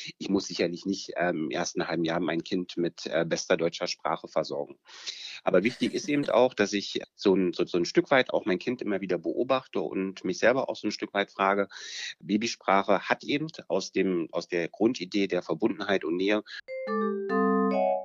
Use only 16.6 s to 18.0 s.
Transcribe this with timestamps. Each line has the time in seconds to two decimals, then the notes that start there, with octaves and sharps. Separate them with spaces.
16.68 C5
16.87 G#3 A4 D6
17.01 G4
17.29 G3 C4 A4 F5 C6 D#6
17.71 C#5 D#5 E5 F#5 G#5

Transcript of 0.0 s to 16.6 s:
ich muss sicherlich nicht ähm, im ersten halben Jahr mein Kind mit äh, bester deutscher Sprache versorgen. Aber wichtig ist eben auch, dass ich so ein, so, so ein Stück weit auch mein Kind immer wieder beobachte und mich selber auch so ein Stück weit frage, Babysprache hat eben aus dem, aus der Grundidee der Verbundenheit und Nähe